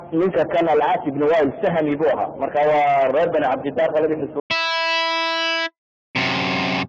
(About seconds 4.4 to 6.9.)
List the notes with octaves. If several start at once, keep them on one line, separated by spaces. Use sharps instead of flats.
E4
F#2 C3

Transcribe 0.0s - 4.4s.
ninka kan alcaas ibn wail sahmi buu ahaa marka waa reer bani cabdidaar qoladii xilfi